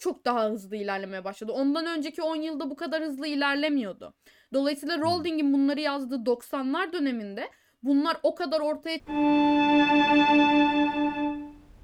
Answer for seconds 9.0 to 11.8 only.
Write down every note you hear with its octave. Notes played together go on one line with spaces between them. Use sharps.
D4 A5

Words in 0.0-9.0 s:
çok daha hızlı ilerlemeye başladı. Ondan önceki 10 yılda bu kadar hızlı ilerlemiyordu. Dolayısıyla. Rowling'in bunları yazdığı 90'lar döneminde bunlar o kadar ortaya